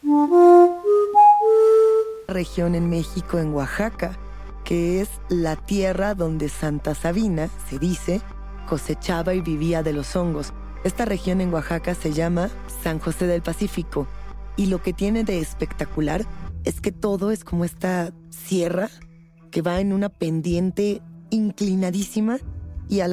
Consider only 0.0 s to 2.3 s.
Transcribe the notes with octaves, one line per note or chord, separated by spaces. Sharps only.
D4
F4
G#4
G#5
A4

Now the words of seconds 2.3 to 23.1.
región en México, en Oaxaca, que es la tierra donde Santa Sabina, se dice, cosechaba y vivía de los hongos. Esta región en Oaxaca se llama San José del Pacífico y lo que tiene de espectacular es que todo es como esta sierra que va en una pendiente inclinadísima y al